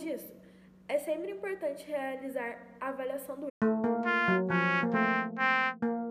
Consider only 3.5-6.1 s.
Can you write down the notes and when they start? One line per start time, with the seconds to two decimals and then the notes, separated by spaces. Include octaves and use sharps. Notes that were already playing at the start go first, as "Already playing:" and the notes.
3.62 A3
3.84 A#3
4.06 F4
4.28 F#3
4.50 F3 C#4
4.83 A#3
4.94 A3 C4
5.38 C4
5.82 A#3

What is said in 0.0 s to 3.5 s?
disso, é sempre importante realizar a avaliação do